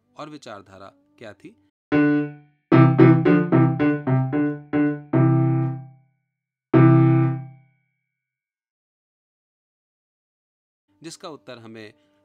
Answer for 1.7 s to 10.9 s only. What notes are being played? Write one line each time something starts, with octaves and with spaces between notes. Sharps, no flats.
D3
C3 E3
C3 E3
D3 F3
C3 E3
D3
C3
D3
D3
C3 E3
C3 E3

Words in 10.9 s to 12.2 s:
जिसका उत्तर हमें